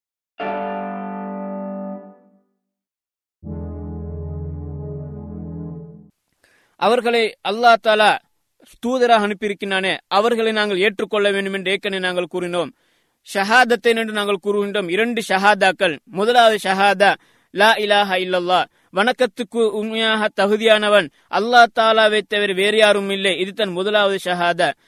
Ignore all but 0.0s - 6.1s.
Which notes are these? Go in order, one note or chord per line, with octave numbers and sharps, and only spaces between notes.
G3 B3 D4 A4 F5
E2 D3 G#3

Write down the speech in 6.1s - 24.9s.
அவர்களை அல்லா தாலா தூதராக அனுப்பியிருக்கின்றானே அவர்களை நாங்கள் ஏற்றுக்கொள்ள வேண்டும் என்று ஏற்கனவே நாங்கள் கூறினோம். ஷஹாதத்தை என்று நாங்கள் கூறுகின்றோம். இரண்டு ஷஹாதாக்கள். முதலாவது ஷஹாதா லா இலாஹா இல்லல்லா வணக்கத்துக்கு உண்மையாக தகுதியானவன். அல்லா தாலாவை தவிர வேறு யாரும் இல்லை. இது தன் முதலாவது ஷஹாதா.